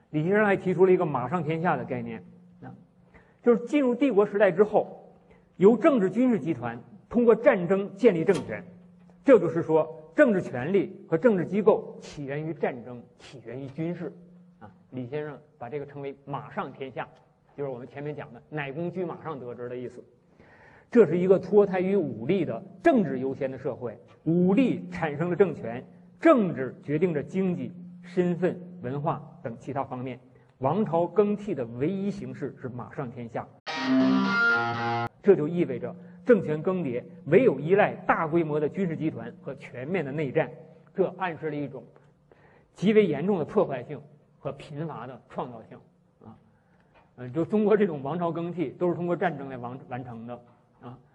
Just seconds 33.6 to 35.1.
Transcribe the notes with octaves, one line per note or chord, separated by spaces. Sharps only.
D#5 G5
C3
G3
A#3
A#2
A#2